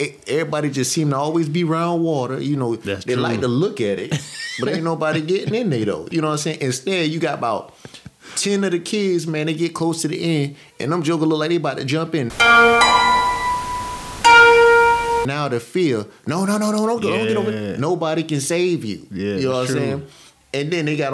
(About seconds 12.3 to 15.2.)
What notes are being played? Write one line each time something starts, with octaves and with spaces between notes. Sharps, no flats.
A#3
B5
A#4